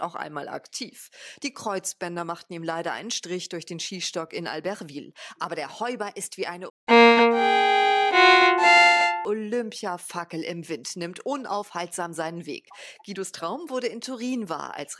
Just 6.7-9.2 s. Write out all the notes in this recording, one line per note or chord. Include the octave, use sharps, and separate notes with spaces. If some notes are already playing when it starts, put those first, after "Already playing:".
A#3
G#4 G5
F4 F#4
F5 A5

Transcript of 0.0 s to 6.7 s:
auch einmal aktiv. Die Kreuzbänder machten ihm leider einen Strich durch den Skistock in Albertville. Aber der Heuber ist wie eine